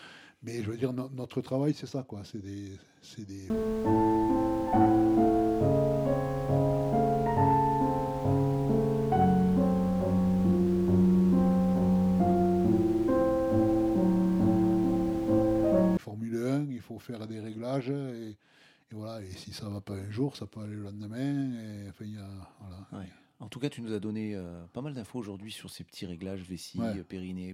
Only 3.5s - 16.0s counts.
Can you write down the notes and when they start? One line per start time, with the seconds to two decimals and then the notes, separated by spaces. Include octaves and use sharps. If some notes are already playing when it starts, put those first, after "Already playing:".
Already playing: A3
3.85 A2 A5
4.29 C4
4.67 A5
4.73 A2 F#5
5.17 A3 F5
5.61 C#3 D#5
6.05 C4 C#5
6.49 C#3 D#5
6.92 A3 F5
7.26 A#5
7.36 C#3 A5
7.80 C4
8.24 C#3
8.69 A3
9.12 F#2 F#5
9.56 C4 C#5
10.00 F#2 C#5
10.44 F3
10.88 F#2
11.32 C4
11.76 F#2
12.19 F3 F5
12.64 A2
13.08 C4 C5
13.51 A2
13.95 F#3
14.40 A2
14.84 C4
15.28 A2 C5
15.63 D#5
15.71 F#3 C#5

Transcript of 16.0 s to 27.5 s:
Formule 1, il faut faire des réglages, et, voilà. Et si ça va pas un jour, ça peut aller le lendemain. Et, enfin, y a, voilà. En tout cas, tu nous as donné euh, pas mal d'infos aujourd'hui sur ces petits réglages vessie, périnée,